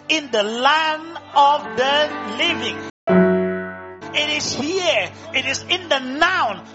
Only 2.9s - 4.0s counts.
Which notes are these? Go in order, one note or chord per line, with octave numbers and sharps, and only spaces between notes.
F#2 F#3 E4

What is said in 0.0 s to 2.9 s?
In the land of the living.